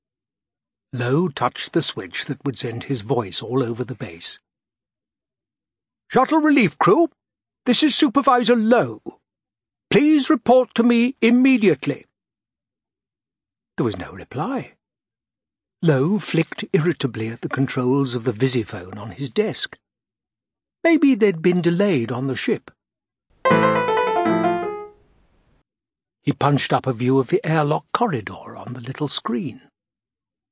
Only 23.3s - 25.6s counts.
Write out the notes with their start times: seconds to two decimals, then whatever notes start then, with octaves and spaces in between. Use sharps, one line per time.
23.45 C5
23.50 A2 E3 B4
23.63 C5
23.75 B4
23.88 A4
23.97 B4
24.07 A4
24.16 F4
24.25 A2 F3 E4
24.44 F4
24.62 G#4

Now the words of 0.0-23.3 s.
Lowe touched the switch that would send his voice all over the base. Shuttle relief crew, this is Supervisor Lowe. Please report to me immediately. There was no reply. Lowe flicked irritably at the controls of the visiphone on his desk. Maybe they'd been delayed on the ship.